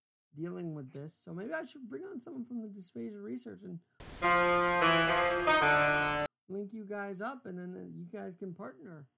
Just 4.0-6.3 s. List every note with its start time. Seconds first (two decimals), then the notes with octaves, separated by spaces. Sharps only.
4.23 F3
4.81 E3
5.08 F3
5.46 D#4
5.60 D3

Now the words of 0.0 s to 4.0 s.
dealing with this? So maybe I should bring on someone from the dysphagia research and